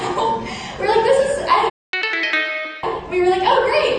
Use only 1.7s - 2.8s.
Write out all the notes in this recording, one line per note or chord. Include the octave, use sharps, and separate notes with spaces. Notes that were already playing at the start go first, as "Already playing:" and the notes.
F#4
A4
E4
D#5
D#4